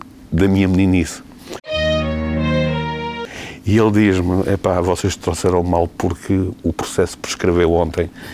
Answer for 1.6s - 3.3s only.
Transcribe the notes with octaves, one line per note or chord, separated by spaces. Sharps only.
D#2 D#3 F#3 D#5
C#5
C5
A#4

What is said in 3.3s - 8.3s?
E ele diz-me: é pá, vocês trouxeram mal porque o processo prescreveu ontem